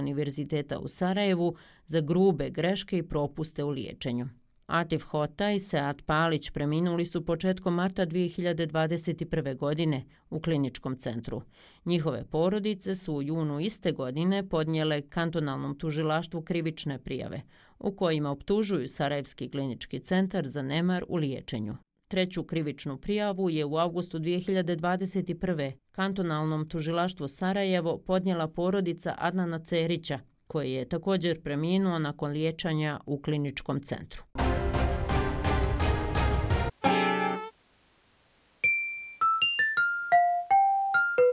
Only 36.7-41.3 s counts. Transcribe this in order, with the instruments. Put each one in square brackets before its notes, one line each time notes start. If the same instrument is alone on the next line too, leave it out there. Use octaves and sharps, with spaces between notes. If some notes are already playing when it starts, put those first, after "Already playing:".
[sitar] C3 C4 [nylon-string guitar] F#3 D4 G#4 [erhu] A4 [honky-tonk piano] G5 G#5
[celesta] D7
E6
F7
A6
F6
F5
G5
F6
B4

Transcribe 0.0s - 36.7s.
Univerziteta u Sarajevu za grube greške i propuste u liječenju. Atif Hota i Sead Palić preminuli su početkom marta 2021. godine u kliničkom centru. Njihove porodice su u junu iste godine podnijele kantonalnom tužilaštvu krivične prijave, u kojima optužuju Sarajevski klinički centar za nemar u liječenju. Treću krivičnu prijavu je u augustu 2021. kantonalnom tužilaštvu Sarajevo podnijela porodica Adnana Cerića, koji je također preminuo nakon liječanja u kliničkom centru.